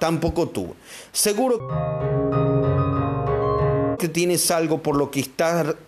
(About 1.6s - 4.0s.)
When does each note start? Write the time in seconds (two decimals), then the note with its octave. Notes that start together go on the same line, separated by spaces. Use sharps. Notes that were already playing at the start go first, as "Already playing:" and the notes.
Already playing: C3 C#6
1.69 D#2 D#3 D#6
2.00 C#2 C#3 C#6
2.32 C#2 C3 D#3 D#6
2.47 D#6
2.63 F#2 C#3 D#6
2.78 D#6
2.92 C2 A#2 D#6
3.26 C#2 C#3 C#6
3.42 C6
3.58 D#2 C#3